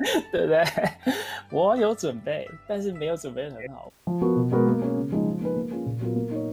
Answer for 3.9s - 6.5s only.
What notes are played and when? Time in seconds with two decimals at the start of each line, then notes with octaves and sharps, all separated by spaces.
4.07 F3
4.21 B3 F#4 A#4
4.36 B2
4.52 G#3 B3 F#4 A#4
4.66 A#3
4.82 C#4 G#4 C#5
4.97 C#3
5.12 F3 G#3 D#4 G#4
5.27 F3
5.41 A#3 D#4 G#4 B4
5.56 A#3
5.71 C#4 F4 G#4
5.86 A#2
6.01 F#3 B3 F4 A#4
6.16 A#3
6.31 D#4 A#4 C#5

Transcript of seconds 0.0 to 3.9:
对不对？我有准备，但是没有准备很好。